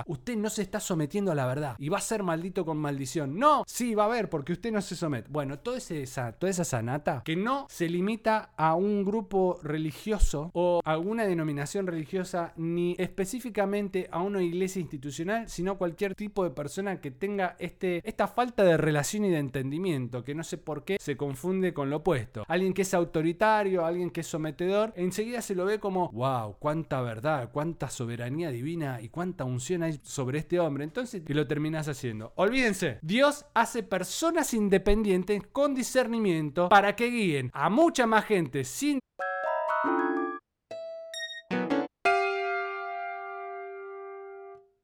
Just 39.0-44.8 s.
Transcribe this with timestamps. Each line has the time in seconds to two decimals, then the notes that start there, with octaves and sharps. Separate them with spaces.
39.19 C#5 F#5 E6 G6 G#6
39.44 D#5 E5 A#5 B5
39.68 A#5 B5 C#6 D#6 E6 F#6
39.84 C#4 D4 E4 F4 A4 G5
39.99 G#6
40.17 D6
40.71 E5
41.14 A#6
41.51 B2 D#3 E3 F#3 B3
41.70 D3 A#3 B3 C#4 D4
42.05 G4 F5 D#7